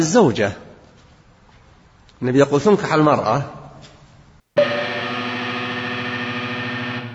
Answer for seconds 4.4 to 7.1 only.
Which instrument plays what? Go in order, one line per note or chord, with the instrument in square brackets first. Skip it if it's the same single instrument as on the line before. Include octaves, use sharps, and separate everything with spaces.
[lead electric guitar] A#2 B3 [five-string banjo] D5